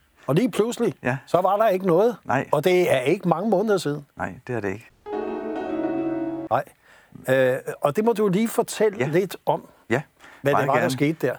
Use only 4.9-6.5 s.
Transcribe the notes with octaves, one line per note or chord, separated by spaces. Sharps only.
G#4
A3 D#4 F#4
A3 D#4
A3
C#4 D#4 F#4
C#3 E4
C#3 D#4 F#4
D#4 E4
C#3
C#4